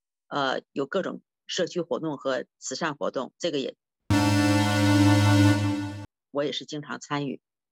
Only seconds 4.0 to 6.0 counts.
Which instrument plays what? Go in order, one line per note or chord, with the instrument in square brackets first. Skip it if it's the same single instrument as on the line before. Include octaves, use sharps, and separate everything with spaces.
[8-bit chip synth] G#2 D4